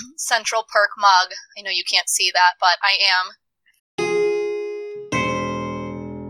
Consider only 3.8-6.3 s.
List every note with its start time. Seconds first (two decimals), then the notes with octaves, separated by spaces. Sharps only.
3.99 F4 G#4
5.12 E1 C5 B6 C#7